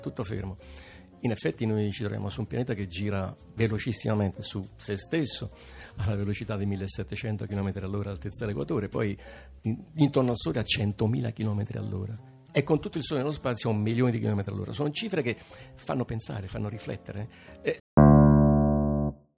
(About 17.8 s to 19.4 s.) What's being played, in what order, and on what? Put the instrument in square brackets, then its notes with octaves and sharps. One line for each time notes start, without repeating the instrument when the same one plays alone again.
[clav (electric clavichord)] D2